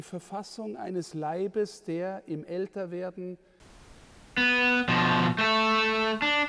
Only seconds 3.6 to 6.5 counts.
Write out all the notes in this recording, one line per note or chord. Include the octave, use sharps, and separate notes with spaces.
B3
B2 F3
A3 A4
D4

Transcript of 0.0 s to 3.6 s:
Verfassung eines Leibes, der im Älterwerden